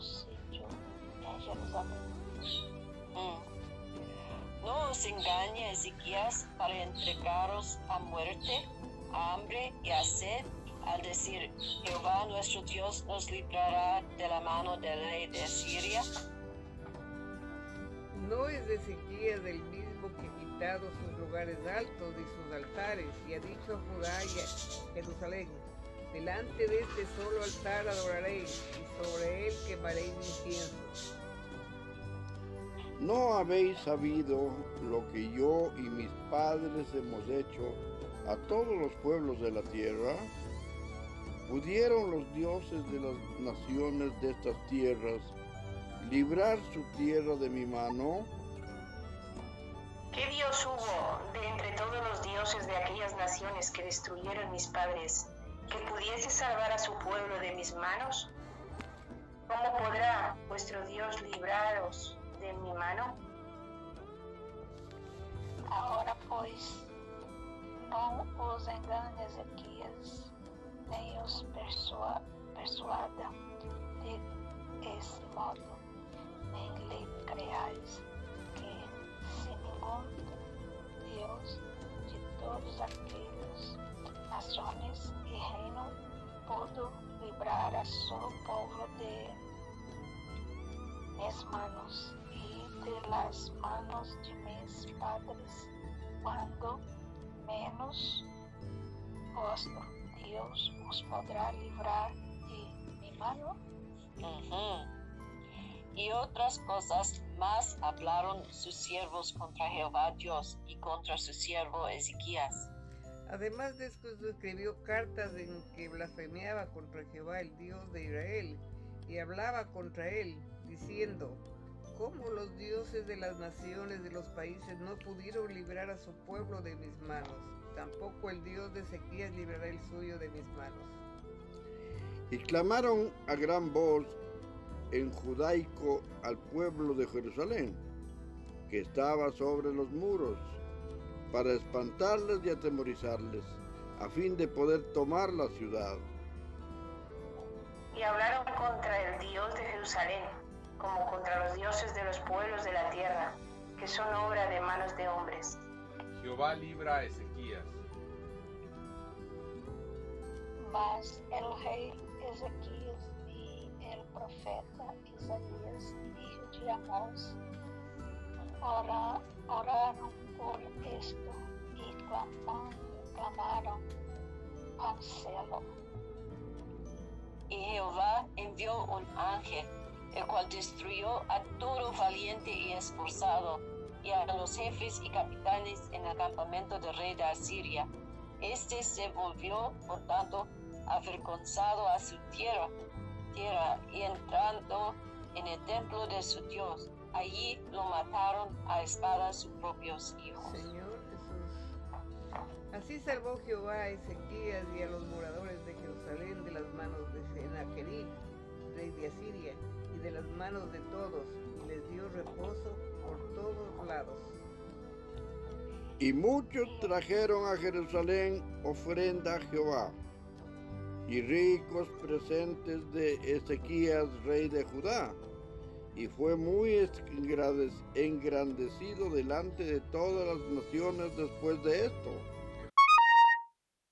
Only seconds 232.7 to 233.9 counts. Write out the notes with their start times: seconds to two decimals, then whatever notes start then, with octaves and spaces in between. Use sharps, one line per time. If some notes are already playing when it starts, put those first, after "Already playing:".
232.77 C#6
232.88 D#6
232.98 A#5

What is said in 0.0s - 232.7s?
Mm. No os engañe Ezequías para entregaros a muerte, a hambre y a sed, al decir, Jehová nuestro Dios nos librará de la mano del rey de Asiria. No es Ezequías el mismo que quitado sus lugares altos y sus altares, y ha dicho a Judá y a Jerusalén, delante de este solo altar adoraréis, y sobre él quemaréis incienso. ¿No habéis sabido lo que yo y mis padres hemos hecho a todos los pueblos de la tierra? ¿Pudieron los dioses de las naciones de estas tierras librar su tierra de mi mano? ¿Qué Dios hubo de entre todos los dioses de aquellas naciones que destruyeron mis padres, que pudiese salvar a su pueblo de mis manos? ¿Cómo podrá vuestro Dios libraros de mi mano? Agora, pois, não os engane Ezequias, nem os persua, persuada de esse modo, nem lhe creais que se nenhum Deus de todos aqueles nações e reino pudo livrar a seu povo de mis manos y de las manos de mis padres, cuando menos vuestro Dios os podrá livrar de mi mano. Y otras cosas más hablaron sus siervos contra Jehová Dios y contra su siervo Ezequías. Además de esto, escribió cartas en que blasfemeaba contra Jehová, el Dios de Israel, y hablaba contra él, diciendo, ¿cómo los dioses de las naciones de los países no pudieron librar a su pueblo de mis manos? Tampoco el Dios de Ezequías librará el suyo de mis manos. Y clamaron a gran voz en judaico al pueblo de Jerusalén, que estaba sobre los muros, para espantarles y atemorizarles, a fin de poder tomar la ciudad. Y hablaron contra el Dios de Jerusalén, como contra los dioses de los pueblos de la tierra, que son obra de manos de hombres. Jehová libra a Ezequías. Mas el rey Ezequías y el profeta Isaías, hijo de Amós, ora- oraron por esto y clamaron, al cielo y Jehová envió un ángel, el cual destruyó a todo valiente y esforzado, y a los jefes y capitanes en el campamento del rey de Asiria. Este se volvió, por tanto, avergonzado a su tierra, tierra y entrando en el templo de su Dios, allí lo mataron a espada sus propios hijos. Señor Jesús. Así salvó Jehová a Ezequías y a los moradores de Jerusalén de las manos de Sennacherib, rey de Asiria, y de las manos de todos, y les dio reposo por todos lados. Y muchos trajeron a Jerusalén ofrenda a Jehová y ricos presentes de Ezequías, rey de Judá, y fue muy engrandecido delante de todas las naciones después de esto.